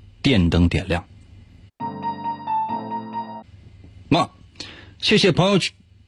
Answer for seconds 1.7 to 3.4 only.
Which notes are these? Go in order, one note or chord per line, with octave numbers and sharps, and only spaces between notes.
G2 D3 A3 C4 A#5
A#5
A#5
A5
A#1 A2 A3 C4 A#5
A#5
A#5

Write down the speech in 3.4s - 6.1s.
那，谢谢朋友圈